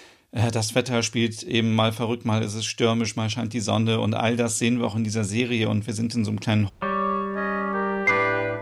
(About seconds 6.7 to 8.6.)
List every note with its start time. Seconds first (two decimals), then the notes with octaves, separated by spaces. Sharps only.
6.82 G3 C#5
7.35 C#4 D#5
7.74 G4 A#4
8.07 A2 D4 B4 C7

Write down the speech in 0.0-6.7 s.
das Wetter spielt eben mal verrückt, mal ist es stürmisch, mal scheint die Sonne und all das sehen wir auch in dieser Serie und wir sind in so einem kleinen